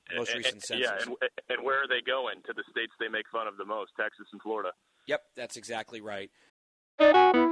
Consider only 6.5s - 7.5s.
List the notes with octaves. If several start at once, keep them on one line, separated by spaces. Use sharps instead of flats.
D#4 D5
F#4 G#5
B3 E4